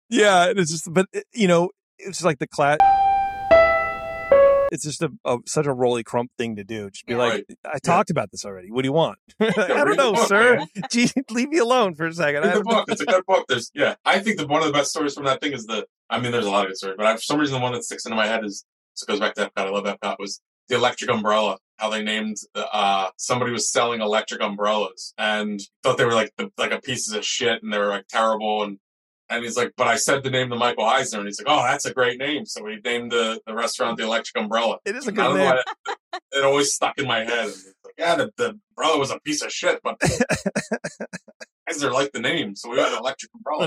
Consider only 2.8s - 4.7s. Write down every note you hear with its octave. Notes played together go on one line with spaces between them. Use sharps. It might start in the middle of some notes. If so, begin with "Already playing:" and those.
Already playing: G5
E5
C#5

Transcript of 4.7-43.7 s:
It's just a, a such a Rolly Crump thing to do. Just be Yeah. like, I talked about this already. What do you want? I don't know, book, sir. Gee, leave me alone for a second. Read the book. It's a good book. There's, yeah, I think that one of the best stories from that thing is the. I mean, there's a lot of good stories, but I, for some reason, the one that sticks into my head is this goes back to Epcot. I love Epcot. Was the electric umbrella? How they named the, uh somebody was selling electric umbrellas and thought they were like the, like a pieces of shit and they were like terrible and and he's like, but I said the name to Michael Eisner and he's like, oh, that's a great name. So we named the, the restaurant the Electric Umbrella. It is a good name. it, it always stuck in my head. Yeah, the, the umbrella was a piece of shit, but Guys, they're like the name, so we got an electric umbrella.